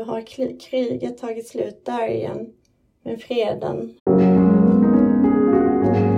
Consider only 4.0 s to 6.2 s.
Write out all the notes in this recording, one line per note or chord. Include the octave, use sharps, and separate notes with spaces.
F#2 C#3 F#3 A#3
G#3
A#3
B3
D#4
C#4
G#4
F4
F#4
G#2 F#3 A#3 C#4 F#4 G#4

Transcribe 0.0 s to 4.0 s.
har kriget tagit slut där igen, men freden